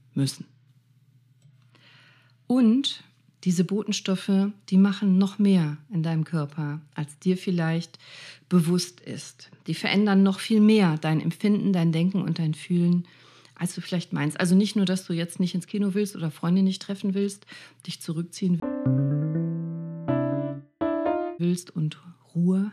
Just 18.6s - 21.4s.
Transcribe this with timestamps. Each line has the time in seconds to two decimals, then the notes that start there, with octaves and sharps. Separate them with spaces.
18.62 C4 D4
18.86 C3
18.98 C#3
19.11 D3
19.22 D#3
19.35 E3
20.08 C3 D4 E4
20.32 C#3
20.81 D4 E4
21.05 D#4 F4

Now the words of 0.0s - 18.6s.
müssen. Und diese Botenstoffe, die machen noch mehr in deinem Körper, als dir vielleicht bewusst ist. Die verändern noch viel mehr dein Empfinden, dein Denken und dein Fühlen, als du vielleicht meinst. Also nicht nur, dass du jetzt nicht ins Kino willst oder Freunde nicht treffen willst, dich zurückziehen